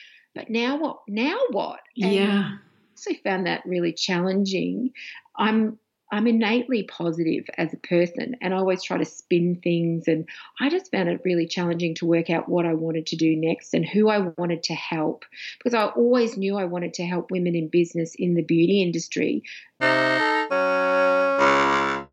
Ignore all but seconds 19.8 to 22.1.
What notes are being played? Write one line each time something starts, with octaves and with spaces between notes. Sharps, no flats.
C3 D#4
A4
F#3 C#4
C#2